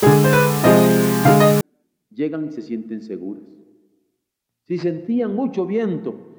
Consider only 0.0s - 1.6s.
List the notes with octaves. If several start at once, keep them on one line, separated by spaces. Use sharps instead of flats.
D3 G#3 G#4
C5
B4
C3 F3 G#3 D#5
D3 G#3 F5
D#5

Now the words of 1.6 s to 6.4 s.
llegan y se sienten seguras. Si sentían mucho viento,